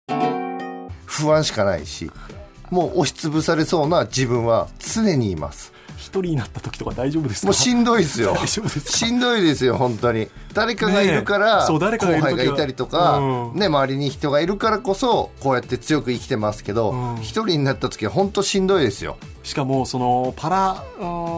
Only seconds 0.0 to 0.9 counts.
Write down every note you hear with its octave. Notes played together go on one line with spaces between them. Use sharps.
D3 A3 B3 C4
F#3 C4 A#4 G5
D#5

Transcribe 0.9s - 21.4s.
不安しかないし、もう押しつぶされそうな自分は常にいます。一人になった時とか大丈夫ですか？もうしんどいですよ大丈夫です。か？しんどいですよ、本当に。誰かがいるから、ねえそう誰かがいる時は後輩がいたりとか、うんね、周りに人がいるからこそ、こうやって強く生きてますけど、うん一人になった時は本当しんどいですよ。しかもそのパラ